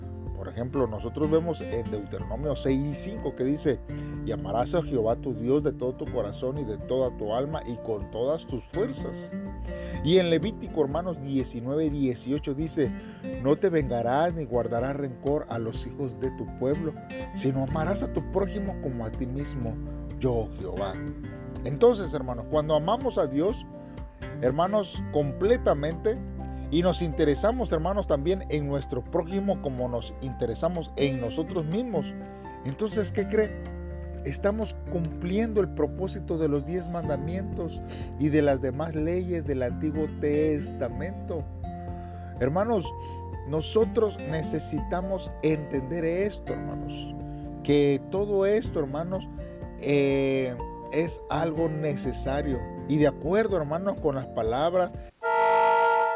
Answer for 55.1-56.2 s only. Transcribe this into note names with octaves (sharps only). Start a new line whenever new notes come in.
A#4 E5 A5